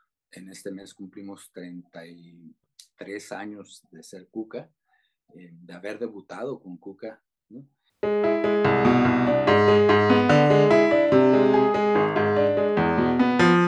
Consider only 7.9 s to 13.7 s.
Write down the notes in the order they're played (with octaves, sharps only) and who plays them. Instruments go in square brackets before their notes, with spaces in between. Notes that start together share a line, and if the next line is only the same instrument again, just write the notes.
[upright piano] G#3
E4
G#3
C2
B2
C2
D4
G#2
G#3
G#2
B3
D3
G#3
E4
D4
C3
G#3
G#4
G#3
G#1
G#2
D4
G#3
E2
B2
B3
F3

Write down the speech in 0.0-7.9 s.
en este mes cumplimos 33 años de ser Cuca, eh, de haber debutado con Cuca, ¿no?